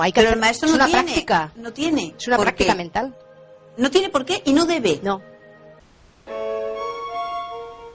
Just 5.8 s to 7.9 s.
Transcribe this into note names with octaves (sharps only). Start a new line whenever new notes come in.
A3 C#5
A#4 C#6
F5 C#6
A#4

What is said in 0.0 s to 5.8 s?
Hay que Pero el maestro no una tiene. Práctica. No tiene. Es una práctica mental. No tiene por qué y no debe. No